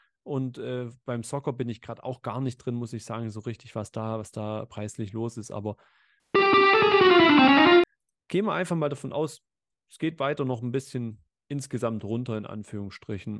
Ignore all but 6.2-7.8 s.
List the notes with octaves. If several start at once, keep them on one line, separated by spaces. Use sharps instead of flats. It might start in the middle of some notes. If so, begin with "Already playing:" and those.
G4
G4
A4
G#4
G4
F#4
F4
E4
D4
C4
C#4
D#4
F4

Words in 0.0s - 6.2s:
Und äh, beim Soccer bin ich gerade auch gar nicht drin, muss ich sagen, so richtig, was da, was da preislich los ist. Aber